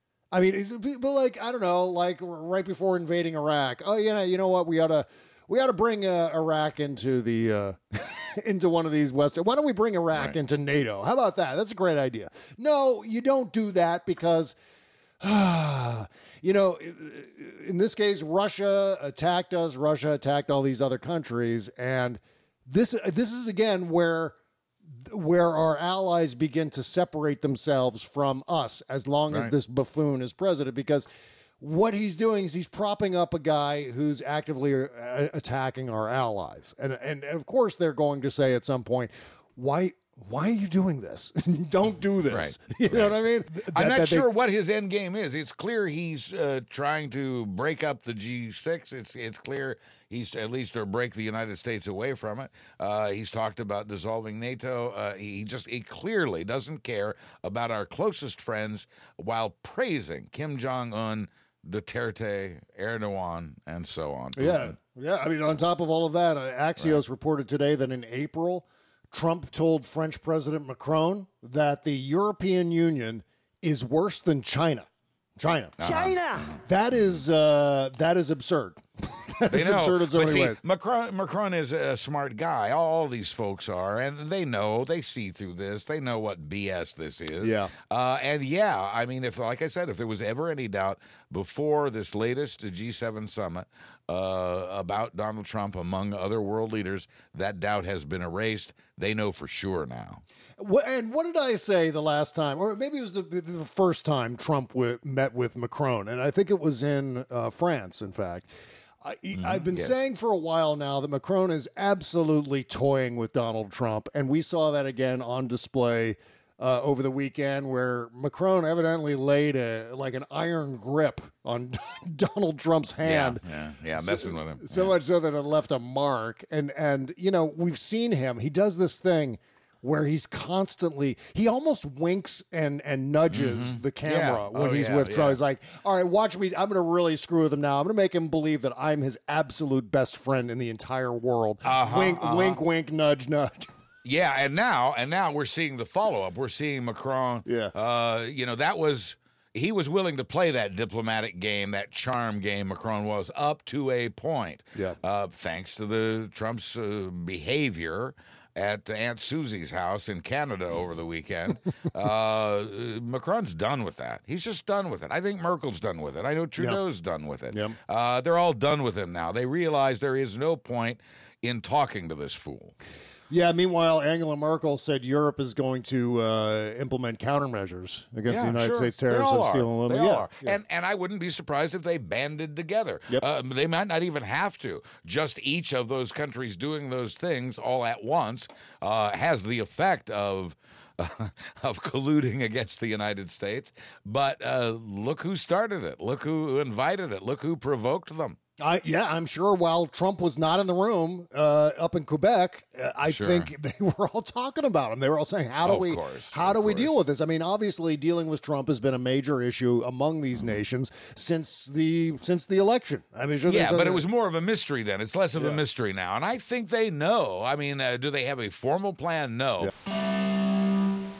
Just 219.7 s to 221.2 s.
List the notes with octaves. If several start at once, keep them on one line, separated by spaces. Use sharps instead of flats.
G3 E5